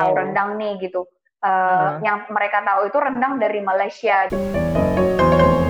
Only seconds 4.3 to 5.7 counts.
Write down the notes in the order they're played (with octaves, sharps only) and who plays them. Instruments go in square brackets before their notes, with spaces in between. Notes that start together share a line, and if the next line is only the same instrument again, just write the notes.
[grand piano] G3 [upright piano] C#5
[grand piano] E2 [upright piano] D5
[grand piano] F#1 [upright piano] D#5
[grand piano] F#3 [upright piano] C#5
[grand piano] E2 [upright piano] C5
[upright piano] C#5
[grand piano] F1 [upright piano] C5